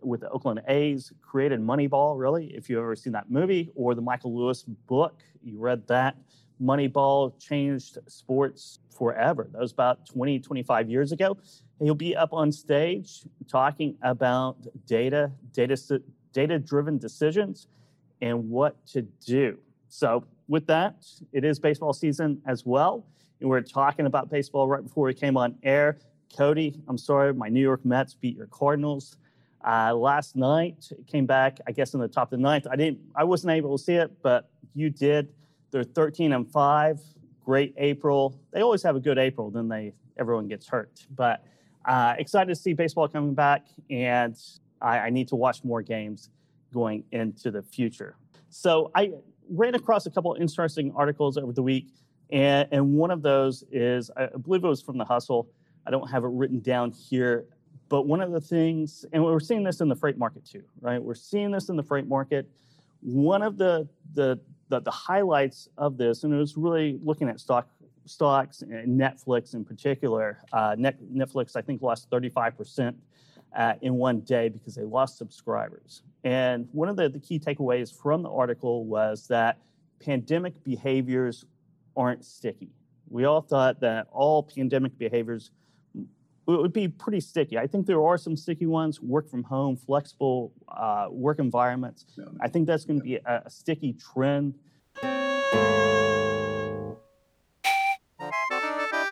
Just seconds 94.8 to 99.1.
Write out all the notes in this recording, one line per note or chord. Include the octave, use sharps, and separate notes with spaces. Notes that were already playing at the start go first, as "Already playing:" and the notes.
C4 C#5
D#2 G#2 A3
G5
D3 F3 A#5
E5 G#5 C6
C4 F#4 A4 D5
D4 D#4 D5
A4
D4 E4 G4 D#5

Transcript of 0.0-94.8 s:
with the Oakland A's, created Moneyball, really, if you've ever seen that movie, or the Michael Lewis book. You read that. Moneyball changed sports forever. That was about 20, 25 years ago. He'll be up on stage talking about data, data, data driven decisions, and what to do. So, with that, it is baseball season as well. And we're talking about baseball right before we came on air. Cody, I'm sorry, my New York Mets beat your Cardinals. Uh, last night it came back, I guess, in the top of the ninth. I didn't, I wasn't able to see it, but you did. They're 13 and five. Great April. They always have a good April. Then they everyone gets hurt. But uh, excited to see baseball coming back, and I, I need to watch more games going into the future. So I ran across a couple interesting articles over the week, and, and one of those is I believe it was from the Hustle. I don't have it written down here but one of the things, and we're seeing this in the freight market too, right? We're seeing this in the freight market. One of the the the, the highlights of this, and it was really looking at stock stocks and Netflix in particular. Uh, Net, Netflix, I think, lost 35% uh, in one day because they lost subscribers. And one of the, the key takeaways from the article was that pandemic behaviors aren't sticky. We all thought that all pandemic behaviors it would be pretty sticky. I think there are some sticky ones, work from home, flexible uh, work environments. Yeah. I think that's going to be a, a, sticky trend